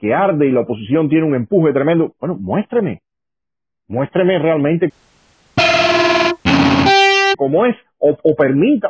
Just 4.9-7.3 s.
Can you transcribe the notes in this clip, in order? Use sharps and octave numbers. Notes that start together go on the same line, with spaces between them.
E4 F4
F2 C#3
G4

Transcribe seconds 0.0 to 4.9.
que arde y la oposición tiene un empuje tremendo, bueno, muéstreme, muéstreme realmente